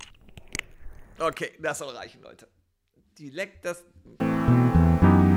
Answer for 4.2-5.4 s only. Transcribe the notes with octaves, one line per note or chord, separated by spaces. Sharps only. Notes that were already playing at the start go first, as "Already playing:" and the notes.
Already playing: A2 E3 A3 C4
B2
E2
F#2 E3 B3 D#4 G4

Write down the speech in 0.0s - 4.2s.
Okay, das soll reichen, Leute. Die leckt das.